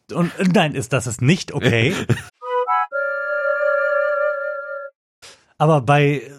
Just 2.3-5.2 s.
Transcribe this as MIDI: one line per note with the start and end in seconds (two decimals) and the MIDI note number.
2.43 2.62 71
2.43 2.62 83
2.43 2.62 87
2.67 2.83 78
2.67 2.83 80
2.67 2.83 83
2.67 2.83 88
2.92 4.84 73
2.92 4.84 74
2.92 4.84 89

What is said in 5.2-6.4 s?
aber bei